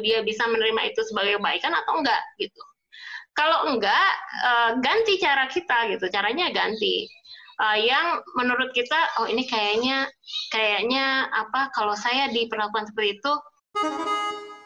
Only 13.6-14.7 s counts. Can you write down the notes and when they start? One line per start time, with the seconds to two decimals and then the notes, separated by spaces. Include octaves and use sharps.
13.75 G#4
13.83 D#4
13.90 C#4
13.98 E4
14.06 G#4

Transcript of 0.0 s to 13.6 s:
dia bisa menerima itu sebagai kebaikan atau enggak? Gitu. Kalau enggak uh, ganti cara kita gitu. Caranya ganti. Uh, yang menurut kita oh ini kayaknya kayaknya apa kalau saya diperlakukan seperti itu